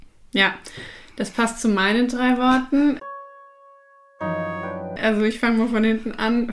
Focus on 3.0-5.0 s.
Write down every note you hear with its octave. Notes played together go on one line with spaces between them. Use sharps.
C#5
F#2 E3 F3 D#4 C#5
D4 B4 G5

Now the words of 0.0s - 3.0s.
Ja, das passt zu meinen drei Worten.